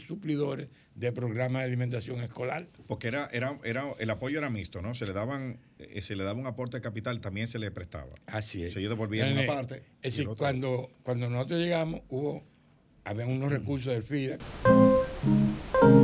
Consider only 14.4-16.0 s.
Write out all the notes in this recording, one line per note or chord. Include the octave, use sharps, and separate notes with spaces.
A#2 F3 G#3 C4 C5
C#3 G#3 D#4
C5
C3 D#3 G#3 C#4 A#4